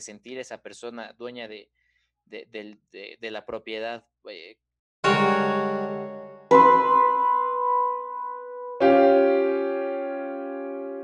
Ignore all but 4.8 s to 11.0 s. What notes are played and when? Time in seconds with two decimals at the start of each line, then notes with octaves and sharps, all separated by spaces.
5.04 D3 G3 G#3 F#4 A#4 C#5
6.51 B4 C6 E6
8.80 C#4 F4 G4 F5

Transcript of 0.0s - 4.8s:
sentir esa persona dueña de, de, la propiedad eh,